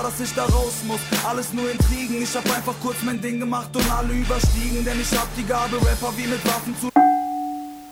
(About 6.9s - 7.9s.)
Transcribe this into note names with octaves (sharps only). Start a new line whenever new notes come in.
D4 F#5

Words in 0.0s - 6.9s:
dass ich da raus muss. Alles nur Intrigen. Ich hab einfach kurz mein Ding gemacht und alle überstiegen. Denn ich hab die Gabe, Rapper wie mit Waffen zu